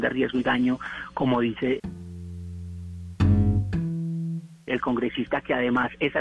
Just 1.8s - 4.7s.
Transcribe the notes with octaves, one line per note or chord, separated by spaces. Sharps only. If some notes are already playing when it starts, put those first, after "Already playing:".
F2
F#1 G#2
E3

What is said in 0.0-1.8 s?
de riesgo y daño, como dice